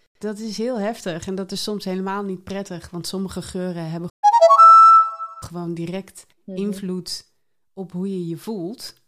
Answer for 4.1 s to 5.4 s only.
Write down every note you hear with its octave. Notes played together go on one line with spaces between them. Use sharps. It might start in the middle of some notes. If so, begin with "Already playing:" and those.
G#5
A#5
E5
C#6
E6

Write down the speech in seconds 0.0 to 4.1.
Dat is heel heftig en dat is soms helemaal niet prettig, want sommige geuren hebben